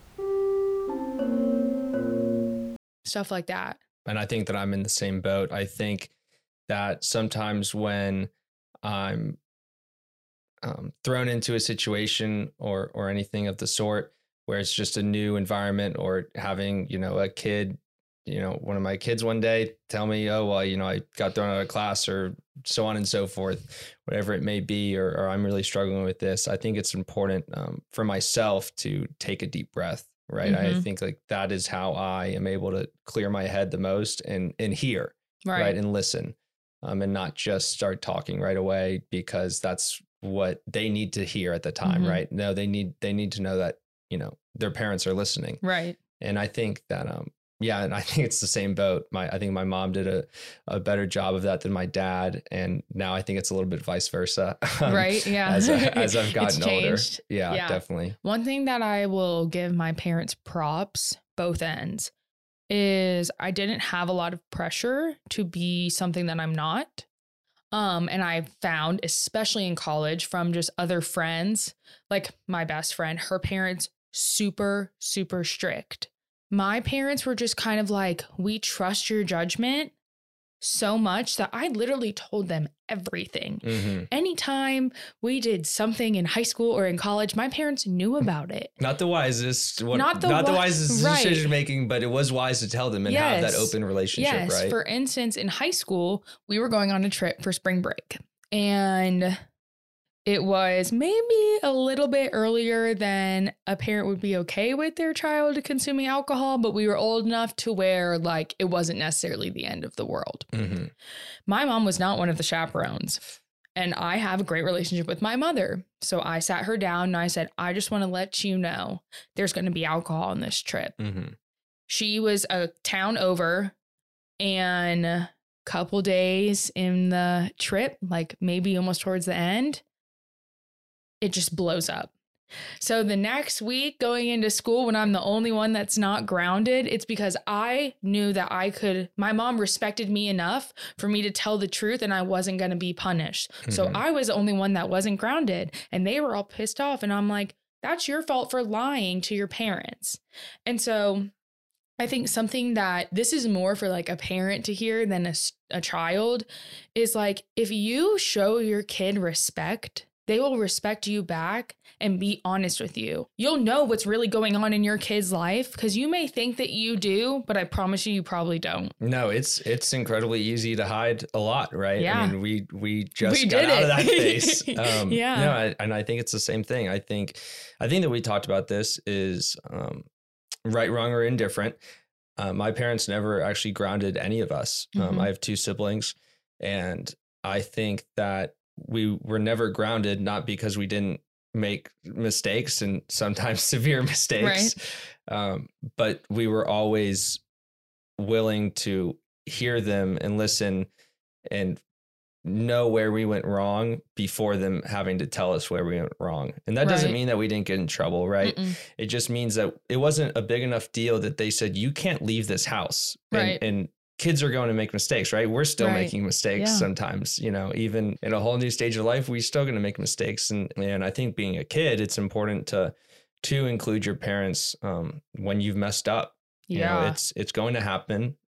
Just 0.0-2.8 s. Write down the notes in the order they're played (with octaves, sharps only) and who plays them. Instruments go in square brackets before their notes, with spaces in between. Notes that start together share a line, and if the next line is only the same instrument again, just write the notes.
[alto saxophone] G4
[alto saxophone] C4 [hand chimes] C#4 E4 A5
[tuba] A#3 [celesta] C#5
[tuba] A#2 [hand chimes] A#3 [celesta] C#5